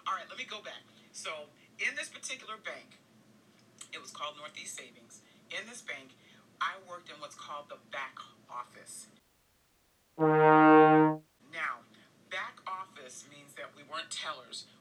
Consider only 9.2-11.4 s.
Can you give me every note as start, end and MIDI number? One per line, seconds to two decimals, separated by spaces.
10.20 11.10 51